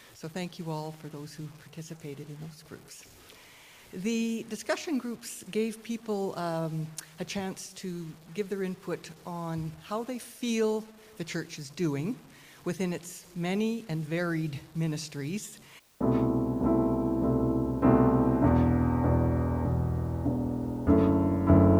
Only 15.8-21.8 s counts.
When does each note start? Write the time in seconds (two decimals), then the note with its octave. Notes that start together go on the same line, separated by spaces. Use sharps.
16.01 C2 B2 A3 C4 E4
16.61 C2 B2 A3 C4 E4
17.22 C2 B2 A3 C4 E4
17.82 C2 B2 A3 C4 E4
18.42 E1 E2 B2
19.04 E1 E2 B2
19.64 E1 E2 B2
20.25 E1 E2 B2
20.86 F#1 F#2 D3 A3 E4
21.47 F#1 F#2 D3 A3 E4